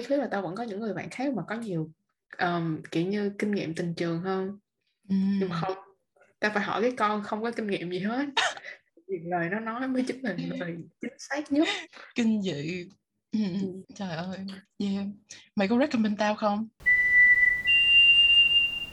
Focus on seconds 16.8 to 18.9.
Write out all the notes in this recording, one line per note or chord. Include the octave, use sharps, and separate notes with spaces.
B6
F7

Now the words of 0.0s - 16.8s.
thuyết là tao vẫn có những người bạn khác mà có nhiều um, kiểu như kinh nghiệm tình trường hơn. Ừm. nhưng mà không tao phải hỏi cái con không có kinh nghiệm gì hết Vì lời nó nói mới chính là lời chính xác nhất. Kinh dị. Ừm, Ừ. trời ơi. Yeah. mày có recommend tao không?